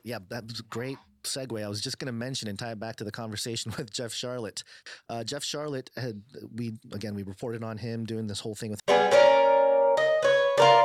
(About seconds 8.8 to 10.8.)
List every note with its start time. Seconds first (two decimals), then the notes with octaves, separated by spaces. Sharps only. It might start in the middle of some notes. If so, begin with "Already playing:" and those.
8.88 G3 B3 E4 G#4
9.11 A#3 C#4 A#4 D5
9.97 D#5
10.22 B4 C#5
10.57 F4 A#4 D5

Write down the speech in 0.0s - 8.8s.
Yeah, that was a great segue. I was just going to mention and tie it back to the conversation with Jeff Sharlet. Uh, Jeff Sharlet had we again we reported on him doing this whole thing with